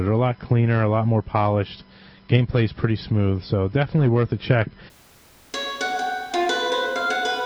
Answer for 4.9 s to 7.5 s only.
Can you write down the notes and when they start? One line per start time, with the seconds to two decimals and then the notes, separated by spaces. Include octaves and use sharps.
5.54 C#5
5.81 F#5
5.99 G5
6.34 F4
6.49 B4
6.72 C5
6.96 F5
7.10 F#5
7.25 B4